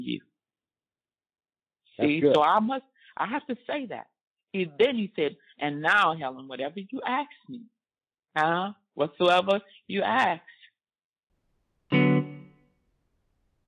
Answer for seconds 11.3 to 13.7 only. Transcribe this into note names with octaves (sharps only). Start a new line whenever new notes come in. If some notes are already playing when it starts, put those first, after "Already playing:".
D3 F#3 B3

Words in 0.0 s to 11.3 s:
you. See, so I must, I have to say that. He, then he said, and now, Helen, whatever you ask me, huh? Whatsoever you ask,